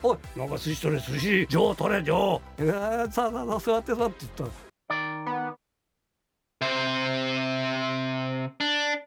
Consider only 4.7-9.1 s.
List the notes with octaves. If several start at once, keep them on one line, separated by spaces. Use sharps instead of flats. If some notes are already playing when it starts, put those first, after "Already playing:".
D#3 D5
B3
C3 C5
D4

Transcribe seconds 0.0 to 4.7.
おいなんか寿司取れ寿司。上取れ上。いやーさあさあさあ座ってさって。言ったら